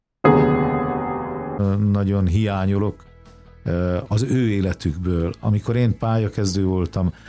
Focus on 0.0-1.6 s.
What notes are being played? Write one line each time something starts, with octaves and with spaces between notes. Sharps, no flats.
F1 D#2 D3 F#3 B3 G#4